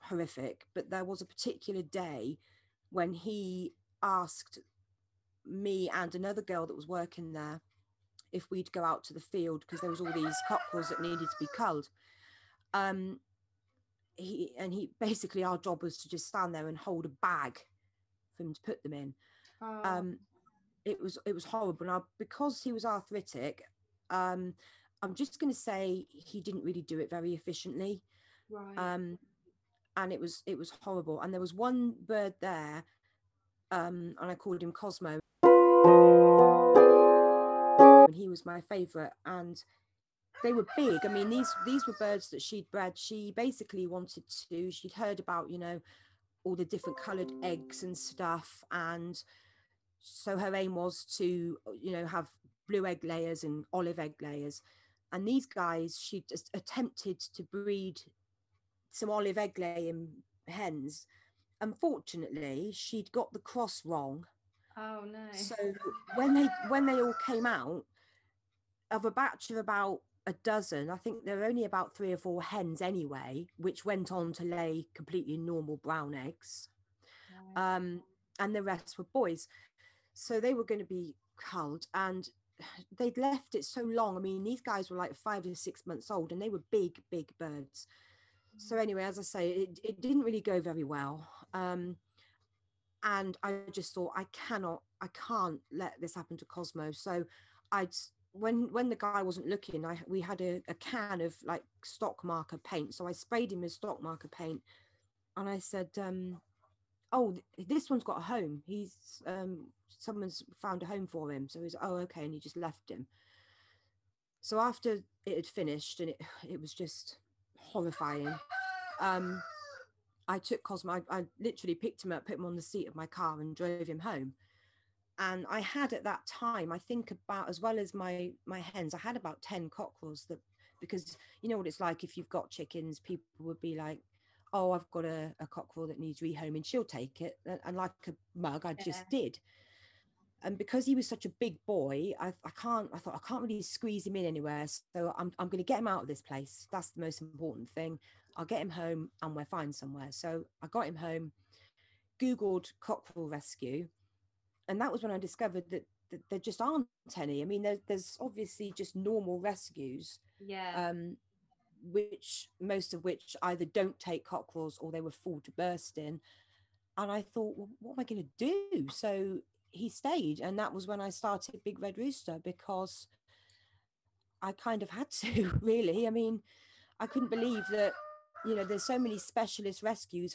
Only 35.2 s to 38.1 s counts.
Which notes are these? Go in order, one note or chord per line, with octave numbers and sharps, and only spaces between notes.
F4 B4
F3 D#5
B3
C4 G#4 D5 G#5
C#4 G#4 G#5 D6